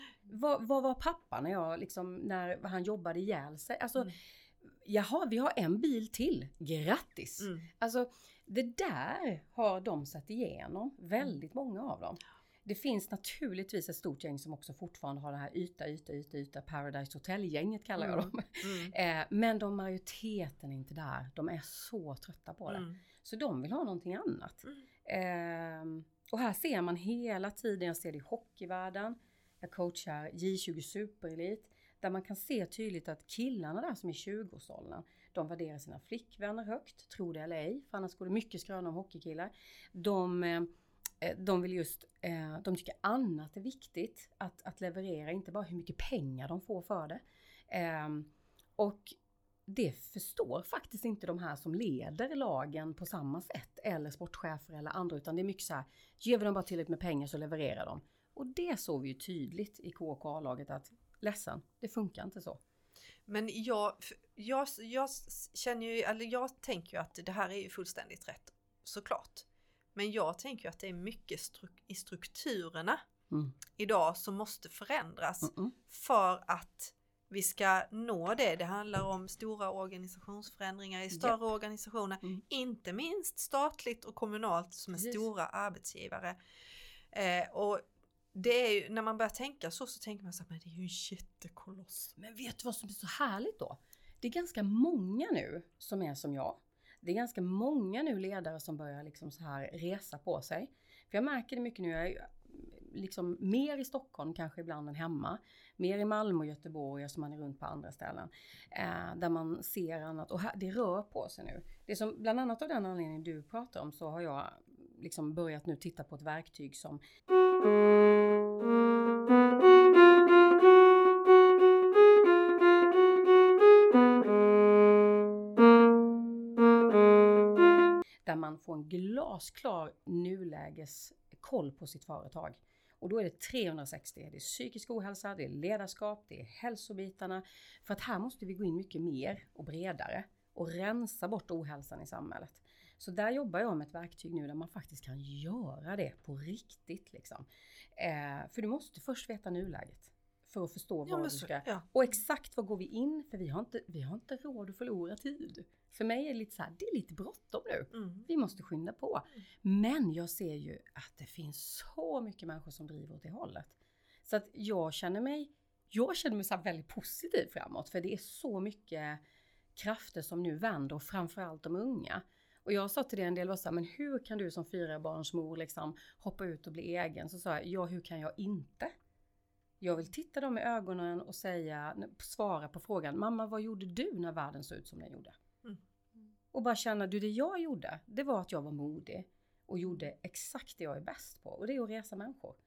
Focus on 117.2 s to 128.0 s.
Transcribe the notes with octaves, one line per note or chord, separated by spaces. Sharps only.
F#4
G#3
A#3
B3
F#4
F4
F4
F#4
F#4
F#4
G#4
F4
F4
F#4
F#4
G#4
B3
G#3
A#3
A#3
G#3
F4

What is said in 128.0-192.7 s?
där man får en glasklar nuläges koll på sitt företag. Och då är det 360. Det är psykisk ohälsa, det är ledarskap, det är hälsobitarna. För att här måste vi gå in mycket mer och bredare och rensa bort ohälsan i samhället. Så där jobbar jag med ett verktyg nu där man faktiskt kan göra det på riktigt. Liksom. Eh, för du måste först veta nuläget för att förstå Ja, vad så- ska... ja. Och exakt vad går vi in? För vi har inte, vi har inte råd att förlora tid. För mig är det lite så här, det är lite bråttom nu. Mm. Vi måste skynda på. Men jag ser ju att det finns så mycket människor som driver åt det hållet. Så att jag känner mig, jag känner mig så väldigt positiv framåt för det är så mycket krafter som nu vänder och framförallt de unga. Och jag sa till det en del var så här, men hur kan du som fyra barns mor liksom hoppa ut och bli egen? Så sa jag, ja hur kan jag inte? Jag vill titta dem i ögonen och säga, svara på frågan, mamma vad gjorde du när världen såg ut som den gjorde? Mm. Och bara känna, du det jag gjorde, det var att jag var modig och gjorde exakt det jag är bäst på och det är att resa människor.